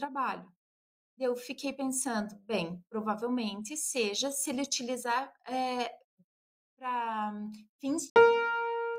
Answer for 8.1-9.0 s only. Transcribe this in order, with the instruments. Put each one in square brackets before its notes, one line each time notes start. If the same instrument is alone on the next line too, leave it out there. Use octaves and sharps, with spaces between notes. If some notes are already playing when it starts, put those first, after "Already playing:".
[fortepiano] A#4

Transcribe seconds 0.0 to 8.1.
trabalho. Eu fiquei pensando, bem, provavelmente seja se ele utilizar é, para fins